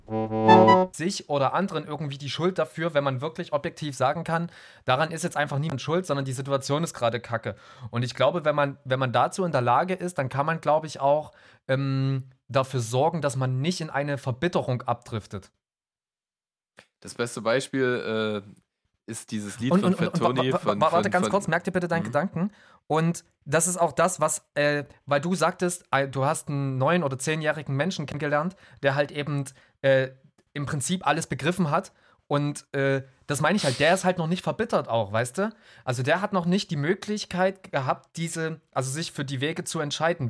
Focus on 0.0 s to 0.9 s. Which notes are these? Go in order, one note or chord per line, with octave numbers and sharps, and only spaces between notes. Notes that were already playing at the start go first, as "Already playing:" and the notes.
A2
A2
F#3 A5
F#3 B5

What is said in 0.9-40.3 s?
sich oder anderen irgendwie die Schuld dafür, wenn man wirklich objektiv sagen kann, daran ist jetzt einfach niemand schuld, sondern die Situation ist gerade kacke. Und ich glaube, wenn man, wenn man dazu in der Lage ist, dann kann man, glaube ich, auch ähm, dafür sorgen, dass man nicht in eine Verbitterung abdriftet. Das beste Beispiel, äh, ist dieses Lied Und, von Fat Tony von, wa- warte von, ganz von, kurz, merk dir bitte deinen Mhm. Gedanken. Und das ist auch das, was, äh, weil du sagtest, äh, du hast einen neun- oder zehnjährigen Menschen kennengelernt, der halt eben äh, im Prinzip alles begriffen hat. Und äh, das meine ich halt, der ist halt noch nicht verbittert auch, weißt du? Also der hat noch nicht die Möglichkeit gehabt, diese, also sich für die Wege zu entscheiden.